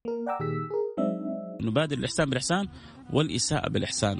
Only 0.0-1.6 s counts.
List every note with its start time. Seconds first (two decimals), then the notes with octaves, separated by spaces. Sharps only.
0.05 A#3 A#4
0.26 D5 F#5 G5 A#5 D6 E6
0.39 A#2 D#3 G4 G#4 E6 B6
0.70 G#4 A#4
0.97 F#3 G#3 C4 D4 D#4 E5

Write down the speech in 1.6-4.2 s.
نبادل الإحسان بالإحسان والإساءة بالإحسان.